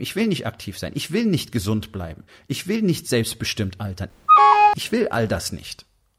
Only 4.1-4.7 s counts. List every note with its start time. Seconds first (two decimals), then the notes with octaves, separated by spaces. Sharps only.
4.28 D#6
4.36 G#4 C#6
4.52 G#5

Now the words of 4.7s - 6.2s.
Ich will all das nicht.